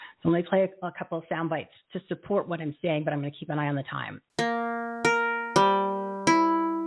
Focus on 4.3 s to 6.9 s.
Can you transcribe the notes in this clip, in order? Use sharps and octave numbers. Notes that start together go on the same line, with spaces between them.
A#3
A#4
G3
E4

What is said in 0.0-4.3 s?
So going to play a, a couple of sound bites to support what I'm saying, but I'm going to keep an eye on the time.